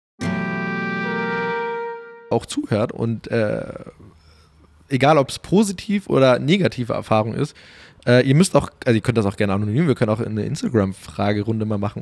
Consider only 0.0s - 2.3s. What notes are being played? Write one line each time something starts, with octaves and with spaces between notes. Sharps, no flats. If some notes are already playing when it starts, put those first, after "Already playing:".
B2 E3 F#3 A3 G4
A#4